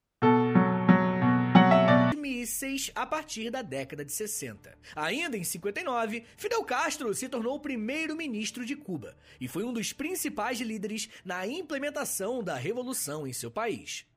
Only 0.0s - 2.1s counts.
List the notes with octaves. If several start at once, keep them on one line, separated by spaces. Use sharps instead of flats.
B2 A4
F#3
F#3
B2
F#3 F#5
E5
B2 D5